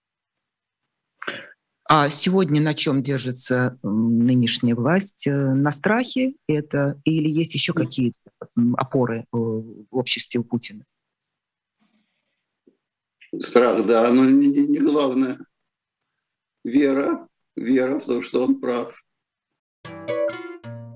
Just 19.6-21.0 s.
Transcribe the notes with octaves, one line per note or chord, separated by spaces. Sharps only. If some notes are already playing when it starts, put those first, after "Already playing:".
G2 E3
B4 C#5 D5
F4 F#4
A#2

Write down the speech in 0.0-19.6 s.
А сегодня на чем держится нынешняя власть? Э, на страхе это или есть еще какие-то опоры э, в обществе у Путина? Страх, да, но не, не главное. Вера, вера в то, что он прав.